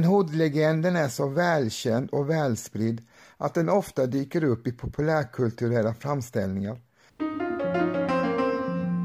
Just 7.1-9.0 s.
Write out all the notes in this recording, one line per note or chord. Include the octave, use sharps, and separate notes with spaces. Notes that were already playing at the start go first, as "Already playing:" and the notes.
C#4 D#4
C#4 F4
A#3
F3 C#4
F4
A#3 D#4
F3 C#4
F3 C4
A#3 C#4
C4 C#4
A#3
F3
F3